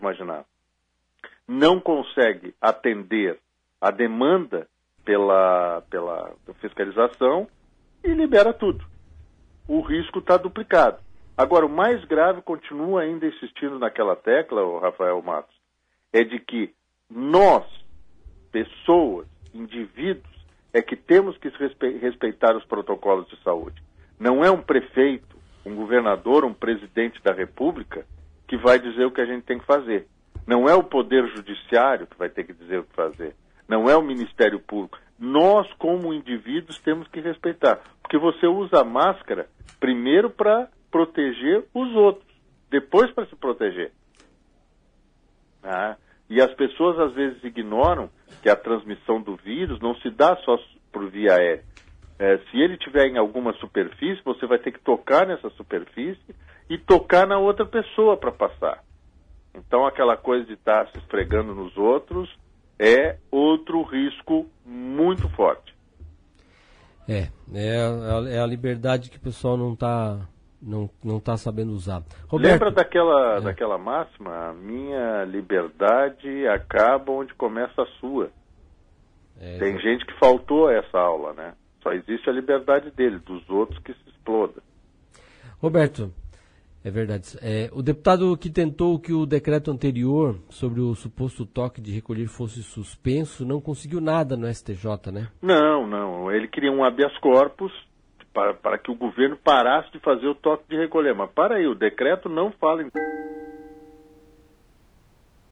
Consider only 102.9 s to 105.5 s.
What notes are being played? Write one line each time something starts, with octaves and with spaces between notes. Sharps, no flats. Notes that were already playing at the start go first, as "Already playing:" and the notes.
D4 D#4 A#4 G5 G6 B6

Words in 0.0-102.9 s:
imaginava. Não consegue atender a demanda pela, pela fiscalização e libera tudo. O risco está duplicado. Agora, o mais grave continua ainda insistindo naquela tecla, o Rafael Matos, é de que nós, pessoas, indivíduos, é que temos que respeitar os protocolos de saúde. Não é um prefeito, um governador, um presidente da República que vai dizer o que a gente tem que fazer. Não é o Poder Judiciário que vai ter que dizer o que fazer. Não é o Ministério Público. Nós, como indivíduos, temos que respeitar. Porque você usa a máscara primeiro para proteger os outros, depois para se proteger. Ah, e as pessoas às vezes ignoram que a transmissão do vírus não se dá só por via aérea. É, se ele tiver em alguma superfície, você vai ter que tocar nessa superfície e tocar na outra pessoa para passar. Então, aquela coisa de estar tá se esfregando nos outros é outro risco muito forte. É, é a, é a liberdade que o pessoal não está não, não tá sabendo usar. Roberto, Lembra daquela, é. daquela máxima? A minha liberdade acaba onde começa a sua. É, Tem gente que faltou a essa aula, né? Só existe a liberdade dele, dos outros que se exploda. Roberto, é verdade. É, o deputado que tentou que o decreto anterior sobre o suposto toque de recolher fosse suspenso não conseguiu nada no STJ, né? Não, não. Ele queria um habeas corpus para, para que o governo parasse de fazer o toque de recolher. Mas para aí, o decreto não fala em